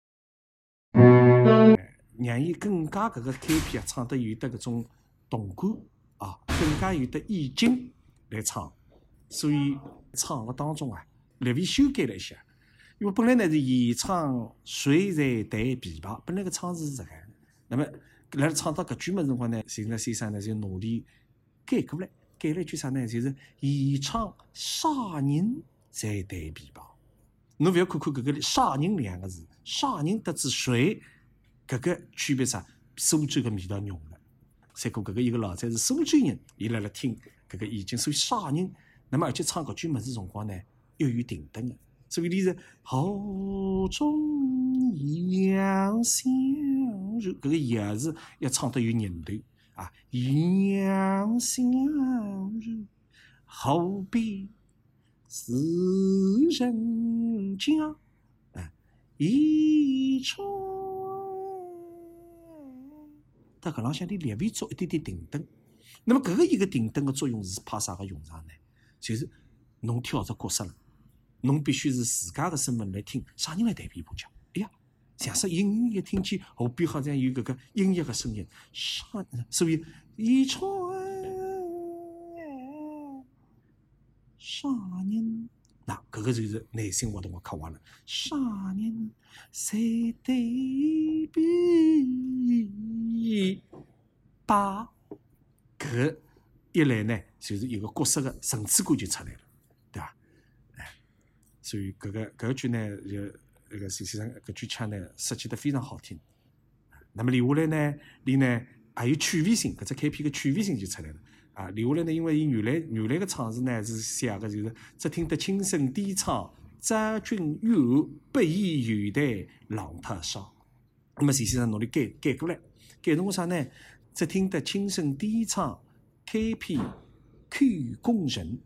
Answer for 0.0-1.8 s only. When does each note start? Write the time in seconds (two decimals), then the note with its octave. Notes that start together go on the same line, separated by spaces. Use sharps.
0.97 B2
1.45 A3